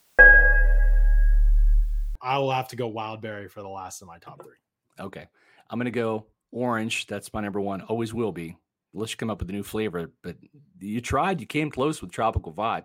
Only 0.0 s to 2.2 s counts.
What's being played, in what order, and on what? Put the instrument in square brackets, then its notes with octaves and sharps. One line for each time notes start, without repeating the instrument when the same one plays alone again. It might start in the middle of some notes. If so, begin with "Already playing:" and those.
[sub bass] D1 [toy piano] D5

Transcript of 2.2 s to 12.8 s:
i will have to go wild berry for the last of my top three Okay. I'm going to go orange. That's my number one. Always will be. Let's come up with a new flavor. But you tried. You came close with tropical vibe.